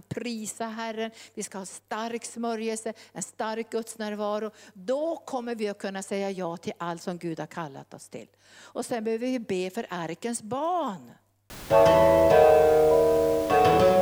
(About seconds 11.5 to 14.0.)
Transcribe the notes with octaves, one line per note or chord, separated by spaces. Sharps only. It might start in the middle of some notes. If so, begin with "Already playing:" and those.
D#2 D#3 C#5 E5 A5 C#6
E2 E3
D#2 D#3 A4 D#5 F#5 B5
C#5 E5 B5
D#2 D#3 A4 C#5 F#5 C#6
E2 E3
F#3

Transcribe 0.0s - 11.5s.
prisa Herren, vi ska ha stark smörjelse, en stark gudsnärvaro. Då kommer vi att kunna säga ja till allt som Gud har kallat oss till. Och sen behöver vi be för arkens barn.